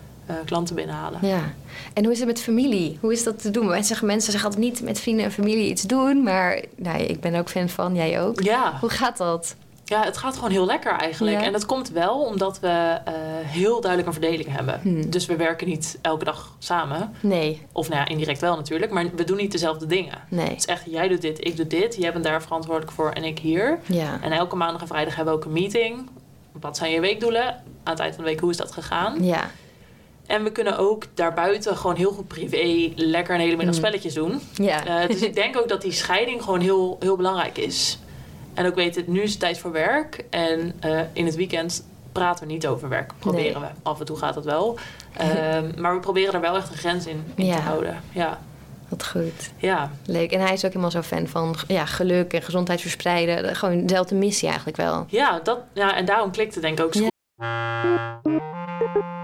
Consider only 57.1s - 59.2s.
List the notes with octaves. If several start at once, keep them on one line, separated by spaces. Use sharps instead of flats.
A#2
F4
C#3 D#4
D#3
F3
F3
A#4
G#4